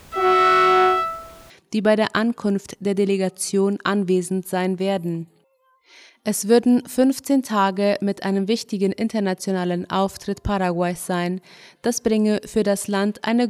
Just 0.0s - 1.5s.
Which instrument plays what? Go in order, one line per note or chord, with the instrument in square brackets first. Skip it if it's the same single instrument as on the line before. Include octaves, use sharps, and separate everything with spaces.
[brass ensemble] F#4 [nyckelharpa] E5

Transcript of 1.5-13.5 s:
die bei der Ankunft der Delegation anwesend sein werden. Es würden 15 Tage mit einem wichtigen internationalen Auftritt Paraguays sein. Das bringe für das Land eine